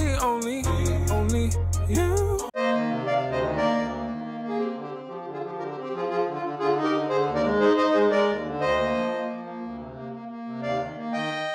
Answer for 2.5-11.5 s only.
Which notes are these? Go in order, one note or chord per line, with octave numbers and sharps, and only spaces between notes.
A#3 C5 D#5
D#3
C3
C3 D5 F5
D2
C5 D#5
D#3
A#3 A#4 D5
D2
A#3
D#3
A#3
A#3
G#4
C4 G4
D3
G4
C4
F3 G4
G4
D3
F4 G#4
F3 G4
D3 G4 A#4
G4
C4
G4
F3 F4 G#4
F3 F4 G#4
D3
F4
D3
D3 F4 G#4
D#4
G4 A#4
D3
D3 G#4 C5
D#2
A#4 D5
G#3
D#4 G#4 C5
D#4 C5 D#5
G#3 G#4 C5
G#3 A#4 D5
D#2
D3
D2 C5 D#5
A#3
F3
A#3
F3
A#3
D2
C3
A#3
A#3
A#3
C3
D#2 D5 F5
D#3
A#3
D#3 D#5 G5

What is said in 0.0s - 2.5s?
only, only you.